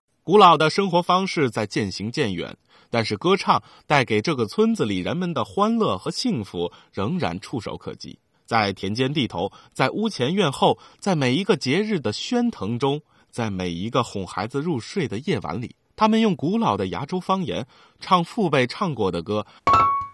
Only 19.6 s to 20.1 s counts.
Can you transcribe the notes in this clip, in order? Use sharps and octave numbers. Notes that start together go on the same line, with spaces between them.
C#6
E6
C#6